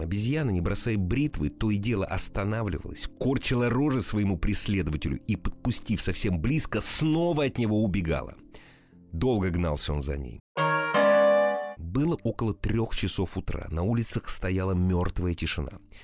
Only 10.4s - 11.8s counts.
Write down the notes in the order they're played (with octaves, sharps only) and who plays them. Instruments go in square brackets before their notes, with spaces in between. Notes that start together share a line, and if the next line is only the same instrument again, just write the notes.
[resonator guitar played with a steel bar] D#3 C#5 A#5 [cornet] A#4
[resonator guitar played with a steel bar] G#3 B3 C#4 [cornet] D5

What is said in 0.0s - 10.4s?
Обезьяна, не бросая бритвы, то и дело останавливалась, корчила рожи своему преследователю и, подпустив совсем близко, снова от него убегала. Долго гнался он за ней.